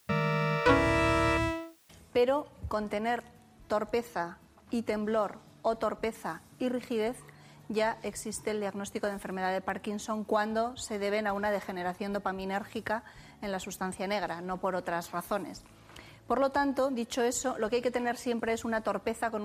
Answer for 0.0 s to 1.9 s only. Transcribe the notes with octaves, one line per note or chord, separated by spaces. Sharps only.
D#3 G3 G#3 A#4 D5 E5
D1 A#1 B2 C#4 E4 B4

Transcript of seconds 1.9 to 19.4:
Pero con tener torpeza y temblor o torpeza y rigidez ya existe el diagnóstico de enfermedad de Parkinson cuando se deben a una degeneración dopaminérgica en la sustancia negra, no por otras razones. Por lo tanto, dicho eso, lo que hay que tener siempre es una torpeza con